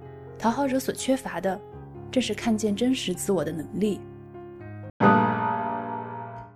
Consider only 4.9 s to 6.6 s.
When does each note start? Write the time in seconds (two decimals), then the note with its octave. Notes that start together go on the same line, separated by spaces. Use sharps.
5.00 A#1 G2 G3 A3 D#6 F#6